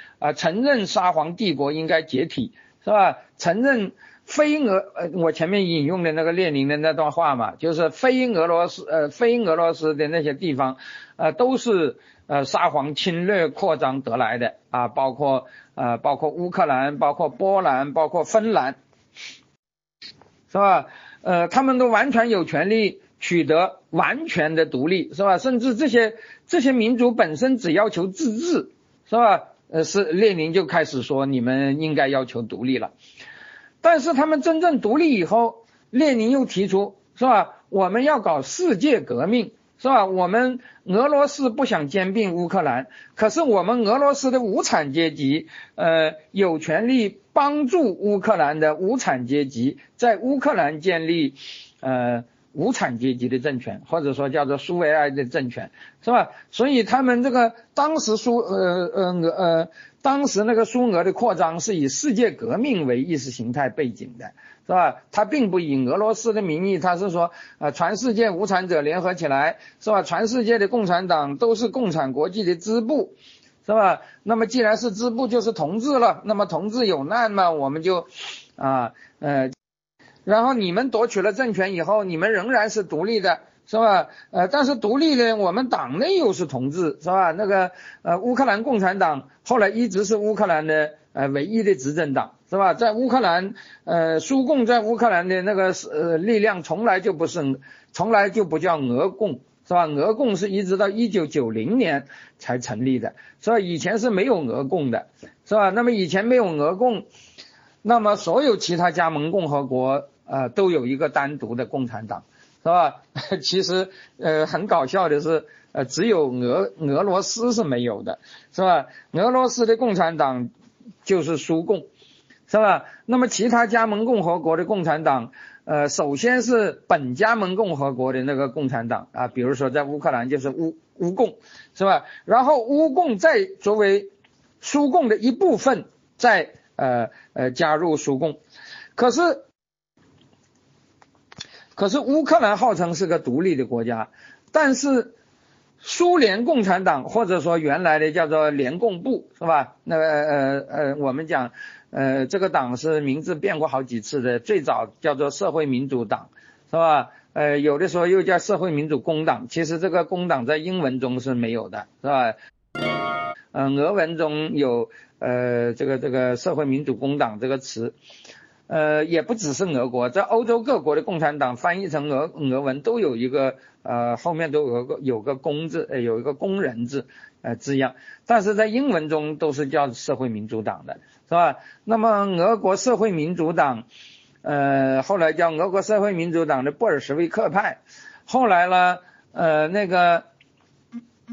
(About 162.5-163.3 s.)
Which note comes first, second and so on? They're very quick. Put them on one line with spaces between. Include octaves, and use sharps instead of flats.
F5 A#5 D#5 C#6